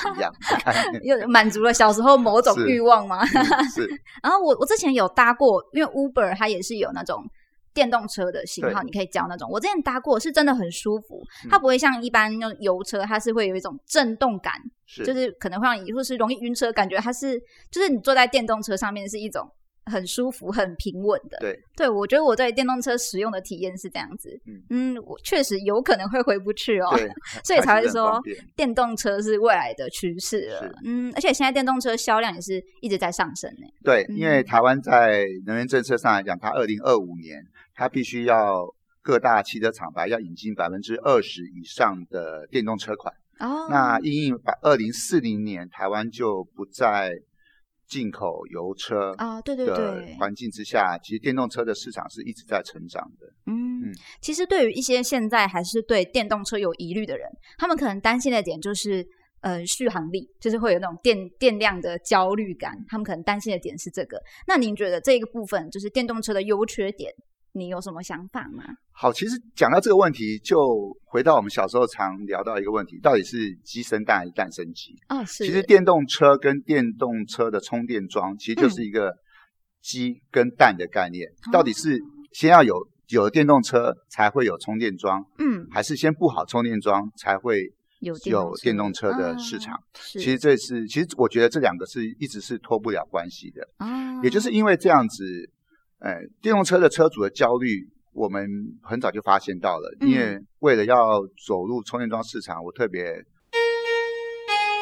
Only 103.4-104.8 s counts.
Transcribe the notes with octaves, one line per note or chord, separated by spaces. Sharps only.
A#4
A#4
G#4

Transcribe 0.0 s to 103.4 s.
一样，又满足了小时候某种欲望吗？是。然后我我之前有搭过，因为 Uber 它也是有那种。电动车的型号，你可以叫那种。我之前搭过，是真的很舒服，它不会像一般那种油车，它是会有一种震动感，就是可能会让你或是容易晕车，感觉它是就是你坐在电动车上面是一种。很舒服、很平稳的。对，对我觉得我对电动车使用的体验是这样子。嗯嗯，我确实有可能会回不去哦。所以 才会说电动车是未来的趋势了。嗯，而且现在电动车销量也是一直在上升呢。对，因为台湾在能源政策上来讲，它二零二五年它必须要各大汽车厂牌要引进百分之二十以上的电动车款。哦。那因应百二零四零年台湾就不再。进口油车啊，对对对，环境之下，其实电动车的市场是一直在成长的。嗯，其实对于一些现在还是对电动车有疑虑的人，他们可能担心的点就是，呃，续航力，就是会有那种电电量的焦虑感。他们可能担心的点是这个。那您觉得这个部分就是电动车的优缺点？你有什么想法吗？好，其实讲到这个问题，就回到我们小时候常聊到一个问题，到底是鸡生蛋还是蛋生鸡？啊，是。其实电动车跟电动车的充电桩，其实就是一个鸡跟蛋的概念。到底是先要有有电动车才会有充电桩，嗯，还是先布好充电桩才会有有电动车的市场？其实这是，其实我觉得这两个是一直是脱不了关系的。啊，也就是因为这样子。哎，电动车的车主的焦虑，我们很早就发现到了。因为为了要走入充电桩市场，我特别